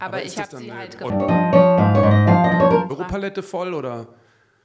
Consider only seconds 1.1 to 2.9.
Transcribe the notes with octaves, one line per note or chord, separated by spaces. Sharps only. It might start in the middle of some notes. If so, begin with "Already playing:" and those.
Already playing: G2
C#5
F3 D#5
F3 C#5
G#2 F5
C#5
G#2
D#5
F3 F5
D#5
F3
C#5
A#4